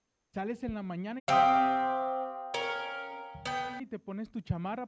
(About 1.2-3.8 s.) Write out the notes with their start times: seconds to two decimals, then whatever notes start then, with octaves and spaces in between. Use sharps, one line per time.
1.28 C4 G4 E5 F5 G5 D#6
2.54 C#4 A#4
3.46 B3 G5